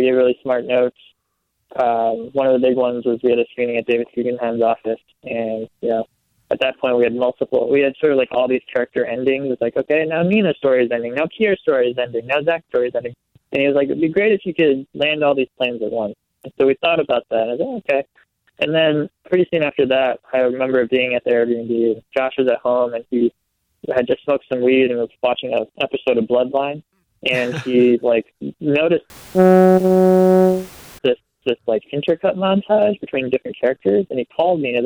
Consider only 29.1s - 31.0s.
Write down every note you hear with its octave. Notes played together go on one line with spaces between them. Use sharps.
F#3
F#3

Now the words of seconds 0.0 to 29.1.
gave really smart notes. Um, one of the big ones was we had a screening at Davis Guggenheim's office, and you know, at that point we had multiple. We had sort of like all these character endings. It's like, okay, now Nina's story is ending, now Keire's story is ending, now Zack's story is ending, and he was like, it'd be great if you could land all these planes at once. And so we thought about that. And I was like, okay. And then pretty soon after that, I remember being at the Airbnb. Josh was at home, and he had just smoked some weed and was watching an episode of Bloodline, and he like noticed